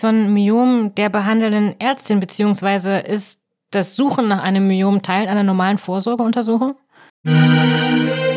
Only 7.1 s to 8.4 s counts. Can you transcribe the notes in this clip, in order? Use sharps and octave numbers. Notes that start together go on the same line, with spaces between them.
D#3 B3 A#4 G5 F#6
C5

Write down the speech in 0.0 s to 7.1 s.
so ein Myom der behandelnden Ärztin, beziehungsweise ist das Suchen nach einem Myom Teil einer normalen Vorsorgeuntersuchung?